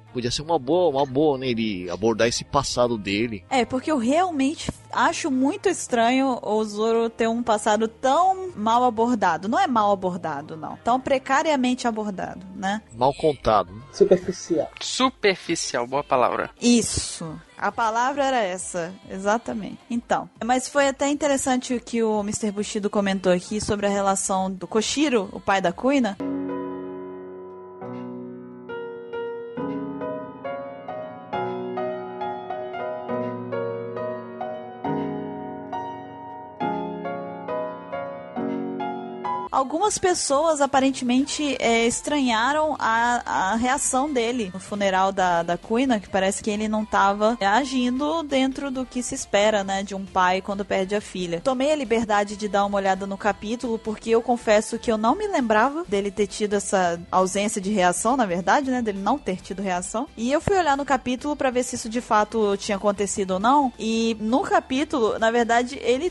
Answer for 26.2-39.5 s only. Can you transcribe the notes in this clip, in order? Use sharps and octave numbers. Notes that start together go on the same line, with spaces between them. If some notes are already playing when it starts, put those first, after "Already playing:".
Already playing: F#2 C#3 F#3 B4 D#5
B4
B2 F#3 B3
A#4
A#4
F2 C#3 G#3 B4
B4 D#5
C#5 F5
D#5 F#5
B2 F#3 B3 F5 G#5
D#5 F#5
F5 G#5
D#5 F#5
F5
B4 D#5
A#2 F#3 B3 B4 D#5
A#4 C#5
B4 D#5
D#5 F#5
F#2 D#3 G#3 B3 F#5 A#5
F#5 A#5
F#2 F3 G#3 F5 G#5
C#5 F5
B4 D#5
C#5 F5
C#3 F#3 A#3 D#5 F#5
F5 G#5
G#5 B5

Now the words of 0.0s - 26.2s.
Podia ser uma boa, uma boa, né? Ele abordar esse passado dele. É, porque eu realmente acho muito estranho o Zoro ter um passado tão mal abordado. Não é mal abordado, não. Tão precariamente abordado, né? Mal contado. Superficial. Superficial, boa palavra. Isso. A palavra era essa, exatamente. Então, mas foi até interessante o que o Mr. Bushido comentou aqui sobre a relação do Koshiro, o pai da Kuina.